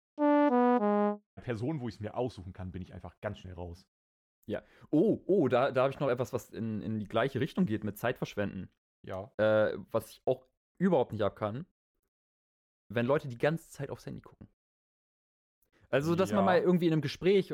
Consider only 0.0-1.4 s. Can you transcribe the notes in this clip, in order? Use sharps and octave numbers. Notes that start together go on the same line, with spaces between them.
D4
B3
G#3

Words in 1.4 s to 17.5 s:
Personen, wo ich es mir aussuchen kann, bin ich einfach ganz schnell raus. Ja. Oh, oh, da, da habe ich noch etwas, was in, in die gleiche Richtung geht mit Zeitverschwenden. Ja. Äh, was ich auch überhaupt nicht abkann. Wenn Leute die ganze Zeit aufs Handy gucken. Also, dass ja. man mal irgendwie in einem Gespräch